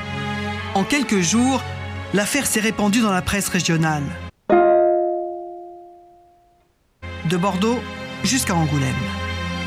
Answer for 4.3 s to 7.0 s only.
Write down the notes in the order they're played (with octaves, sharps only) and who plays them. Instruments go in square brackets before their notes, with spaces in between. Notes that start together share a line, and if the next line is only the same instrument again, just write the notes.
[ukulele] F4 D#5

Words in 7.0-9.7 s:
de Bordeaux jusqu'à Angoulême.